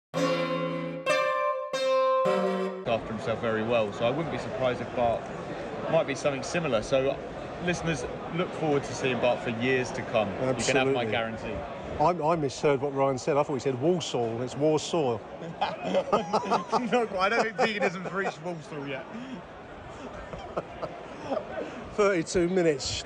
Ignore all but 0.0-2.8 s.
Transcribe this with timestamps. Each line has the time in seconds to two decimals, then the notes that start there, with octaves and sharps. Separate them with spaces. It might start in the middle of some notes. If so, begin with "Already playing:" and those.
0.14 E2 C4 C#4
1.06 C5 D5
1.73 C4 C5
2.25 F#3 A#3